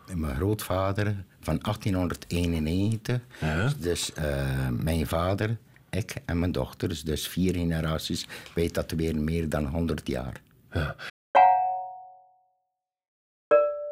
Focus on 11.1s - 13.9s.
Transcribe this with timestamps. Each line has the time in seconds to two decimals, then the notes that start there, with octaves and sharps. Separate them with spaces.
11.35 C#5 F5 F#5 G#5 A#5
13.51 A#4 D5